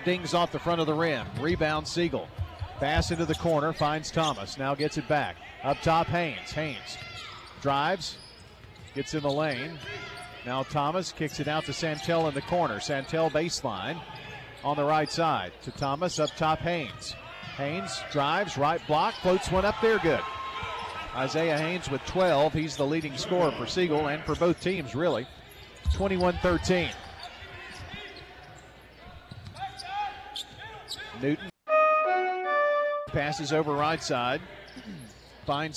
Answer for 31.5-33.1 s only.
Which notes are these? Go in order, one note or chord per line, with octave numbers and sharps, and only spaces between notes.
D#5
F#4
D5